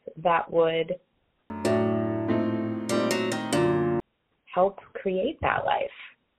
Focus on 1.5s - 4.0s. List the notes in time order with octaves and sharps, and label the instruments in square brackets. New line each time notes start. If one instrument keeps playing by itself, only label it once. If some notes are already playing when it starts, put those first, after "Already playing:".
Already playing: [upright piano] F#2 F#3 A3 D4
[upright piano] F#2 F#3 A3 D4 [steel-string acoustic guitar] A2
[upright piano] A#2 A3 C4 D#4
[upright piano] A#2 A3 C4 D#4 [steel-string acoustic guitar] G3
[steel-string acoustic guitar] F#3
D#3
[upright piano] F#2 D3 F#3 [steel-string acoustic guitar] A#2